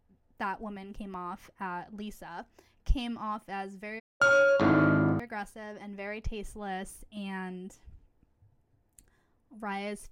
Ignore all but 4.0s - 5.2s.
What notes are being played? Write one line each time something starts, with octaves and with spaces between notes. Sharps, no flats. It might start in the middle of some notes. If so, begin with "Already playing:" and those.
C#5 F6
G#1 G#2 D3 E4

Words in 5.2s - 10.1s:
aggressive and very tasteless. And Raya's